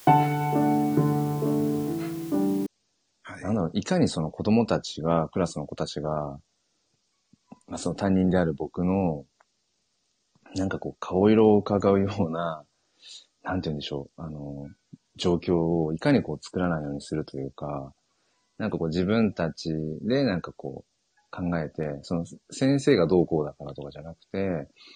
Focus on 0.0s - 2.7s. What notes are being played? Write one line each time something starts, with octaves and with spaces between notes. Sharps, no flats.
D3 F#5 A5
A3 D4
D3
A3 D4
E3
G3 D4